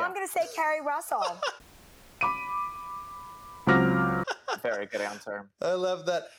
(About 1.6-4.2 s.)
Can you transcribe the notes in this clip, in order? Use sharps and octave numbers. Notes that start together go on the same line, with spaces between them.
B5 D6 D#7
C#2 F#3 C4 D6 F6 A#6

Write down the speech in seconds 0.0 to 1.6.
Yeah. I'm going to say Keri Russell.